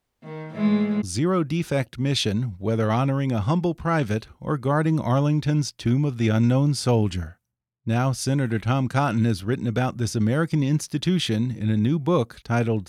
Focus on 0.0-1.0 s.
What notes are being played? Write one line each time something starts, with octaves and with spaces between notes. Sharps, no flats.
D#3
A2 E3 G#3